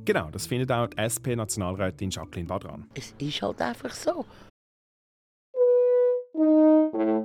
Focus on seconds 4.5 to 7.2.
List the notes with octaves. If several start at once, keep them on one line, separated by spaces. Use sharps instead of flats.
B4
D#4
A2